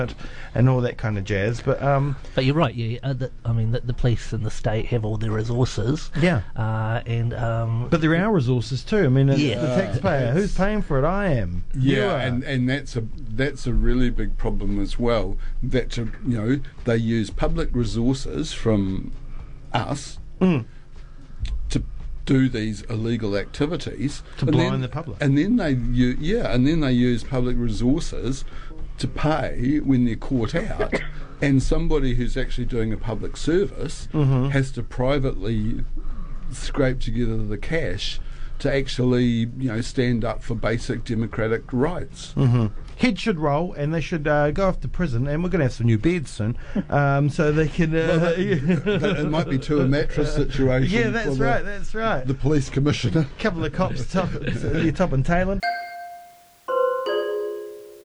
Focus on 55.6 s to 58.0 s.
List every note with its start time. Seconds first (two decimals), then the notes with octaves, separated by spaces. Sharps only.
55.63 F5 G6
56.68 B4 C5 C6
57.06 F4 G#4 D5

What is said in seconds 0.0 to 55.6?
it, and all that kind of jazz. But um, But you're right. Yeah, uh, the, I mean, the, the police and the state have all their resources. yeah, Uh, and um, but there are our resources too. I mean, Yeah. the taxpayer who's paying for it. I am. Yeah, and, and that's a that's a really big problem as well. That to, you know they use public resources from us Mm. Do these illegal activities To blind then- the public. and then they u- yeah, and then they use public resources to pay when they're caught out, and somebody who's actually doing a public service Mm-hmm. has to privately scrape together the cash to actually you know stand up for basic democratic rights. hmm Kids should roll, and they should uh, go off to prison. And we're going to have some new beds soon, um, so they can. Uh, But it might be to a mattress situation. yeah, that's the- right. That's right. The police commissioner. a couple of cops top, you're top and tailing.